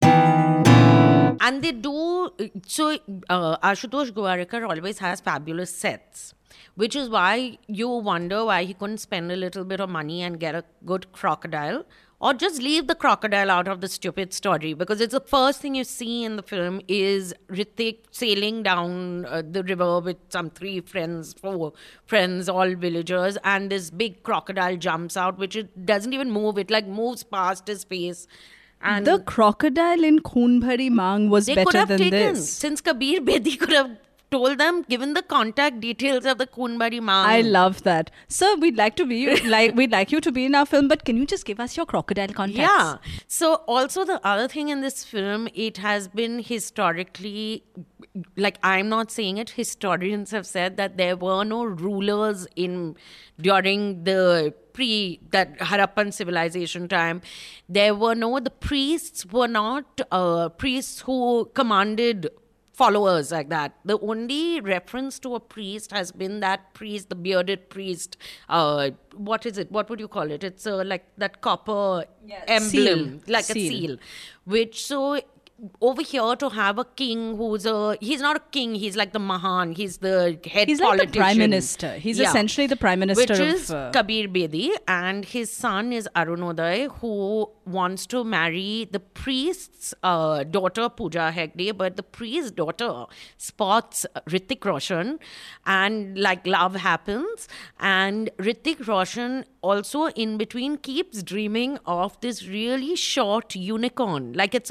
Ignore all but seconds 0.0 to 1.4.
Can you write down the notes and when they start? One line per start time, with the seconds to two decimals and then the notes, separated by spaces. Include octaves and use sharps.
0.02 D#3 E3 B3
0.65 A#2 D3 E3 B3 C#4 E4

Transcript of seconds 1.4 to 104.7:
And they do so. Uh, Ashutosh Gowariker always has fabulous sets, which is why you wonder why he couldn't spend a little bit of money and get a good crocodile, or just leave the crocodile out of the stupid story because it's the first thing you see in the film is Hrithik sailing down uh, the river with some three friends, four friends, all villagers, and this big crocodile jumps out, which it doesn't even move. It like moves past his face. And the crocodile in Khoon Bhari Maang was better than taken this. since Kabir Bedi could have told them, given the contact details of the Kunbari Mang. I love that. Sir, we'd like to be like we'd like you to be in our film, but can you just give us your crocodile contacts? Yeah. So also the other thing in this film, it has been historically, like I'm not saying it. Historians have said that there were no rulers in during the pre that Harappan civilization time. There were no the priests were not uh, priests who commanded followers like that. The only reference to a priest has been that priest, the bearded priest. Uh, what is it? What would you call it? It's uh, like that copper emblem, seal. like Seal. a seal. Which so over here to have a king who's a he's not a king he's like the mahan he's the head He's like the prime minister. He's essentially the prime minister which of, is uh, kabir bedi and his son is arunoday who wants to marry the priest's uh, daughter pooja hegde but the priest's daughter spots hrithik roshan and like love happens and hrithik roshan also in between keeps dreaming of this really short unicorn like it's